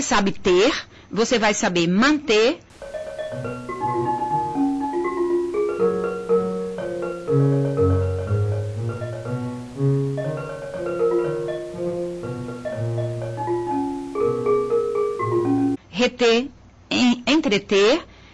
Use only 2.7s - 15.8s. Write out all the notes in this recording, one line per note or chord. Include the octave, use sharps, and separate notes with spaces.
C#5
D#5
C#5
D#5
B2 C#5
B4
F#4
B2 D#4
F#4
F4
D#4
D#4
D#3 D#4
C#4
D#4
F4
F#4
F4
F4
G#4
B4
F#3 A#4
B4
F#3 A#4
F3 C#5
B4
C#3 A#4
C#5
C#5
C#5
F#2 A#4
C#5
B4
C#5
G#2 B4
C#5
A#2
B4
D#5
C#5
B2 B4
C#3
D#5
D#3 C#5
B4
C#5
C#5
F3 C#5
B4
A#4
F4
B4
D#3 C#5
D#5
F3
B2 B4
B4
D#5
A#2 C#5
D#5
C#5
D#4
F4
D#4
C#4
G#4
B2 A#4
G#4
A#4
G#4
A#2 F#4
F4
C#4
C#4